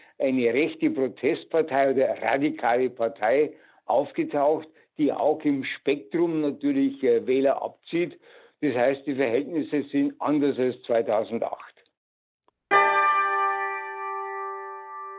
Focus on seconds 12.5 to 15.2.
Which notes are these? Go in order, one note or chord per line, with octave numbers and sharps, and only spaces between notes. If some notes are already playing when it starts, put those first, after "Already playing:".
G4 D5 A5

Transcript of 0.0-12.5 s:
eine rechte Protestpartei oder radikale Partei aufgetaucht, die auch im Spektrum natürlich äh, Wähler abzieht. Das heißt, die Verhältnisse sind anders als 2008.